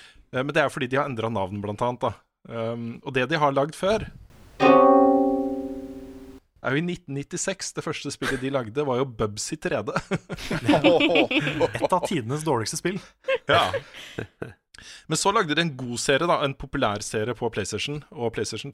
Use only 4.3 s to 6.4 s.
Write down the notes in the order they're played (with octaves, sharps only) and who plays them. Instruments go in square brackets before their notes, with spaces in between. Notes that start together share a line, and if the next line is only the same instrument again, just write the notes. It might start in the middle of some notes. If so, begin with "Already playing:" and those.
[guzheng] A3 C4 C#4 F#4 G4 D#5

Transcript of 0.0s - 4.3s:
Eh, men det er fordi de har endra navn, blant annet. Da. Um, og det de har lagd før,